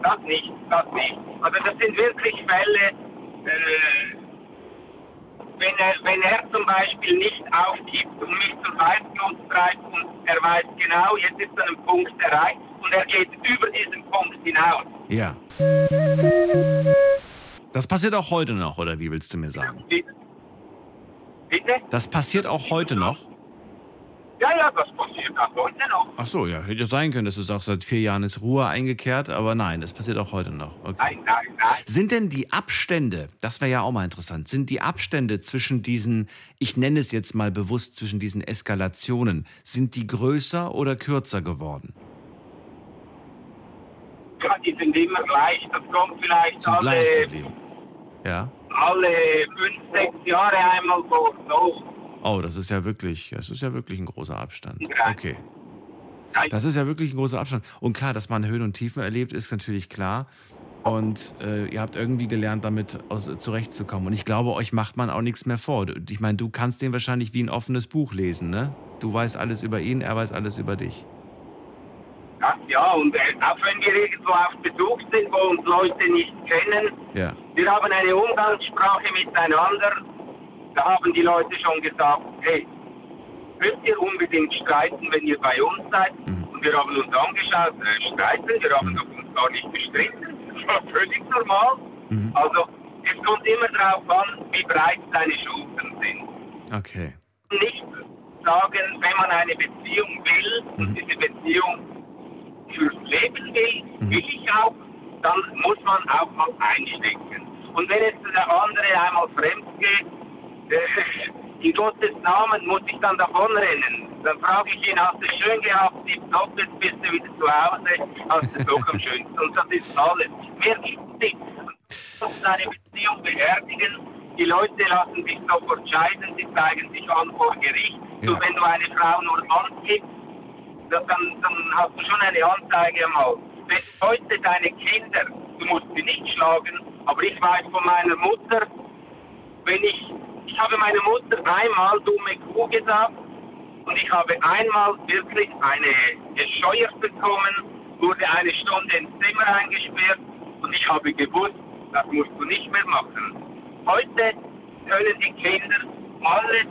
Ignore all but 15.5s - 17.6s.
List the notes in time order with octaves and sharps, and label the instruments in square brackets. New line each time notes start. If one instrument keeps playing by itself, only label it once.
[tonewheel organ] D#3 [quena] C#5
[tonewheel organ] D#3 [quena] C#5
[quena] D#5
C#5
C#5
[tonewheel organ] F4 [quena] D#5
[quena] D#5
[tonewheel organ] D#3 [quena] C#5
[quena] C#5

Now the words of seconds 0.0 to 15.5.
das nicht, das nicht. Also das sind wirklich Fälle, äh, wenn, er, wenn er zum Beispiel nicht aufgibt und mich zur Weißglut treibt und er weiß genau, jetzt ist er ein Punkt erreicht und er geht über diesen Punkt hinaus. Ja.